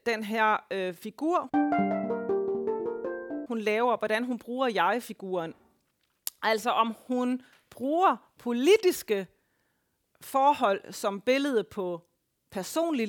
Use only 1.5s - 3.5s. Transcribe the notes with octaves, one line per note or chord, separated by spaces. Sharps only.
D4 G5
F5
G3
E5
A#3
A#4
F4 G4
G4
A#3
A4
F4
A#4
F4 C5
D4 E5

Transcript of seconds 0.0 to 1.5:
den her øh, figur,